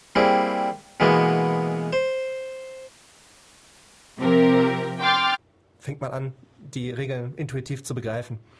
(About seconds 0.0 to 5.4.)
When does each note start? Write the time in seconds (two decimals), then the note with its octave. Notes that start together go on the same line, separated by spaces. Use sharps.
0.15 G3 A#3 C4 E4 G#4
1.00 B2 E3 G#3 A#3 B3
1.93 C5
4.19 C3 F3 C4 G4 A#4
5.00 G5 C6 D6 F6 G6 A6